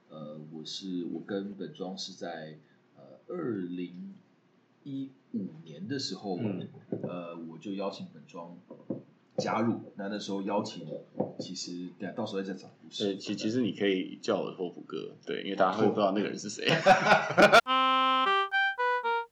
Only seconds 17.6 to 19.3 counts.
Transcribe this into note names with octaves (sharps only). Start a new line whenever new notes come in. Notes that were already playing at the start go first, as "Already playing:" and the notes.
C4
G4
G5
B4
A#4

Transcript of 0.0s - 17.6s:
呃，我是我跟本庄是在呃二零一五年的时候，呃，我就邀请本庄加入。那那时候邀请，其实等下到时候再讲故对，事。其其实你可以叫我托普哥，对，因为大家会不知道那个人是谁。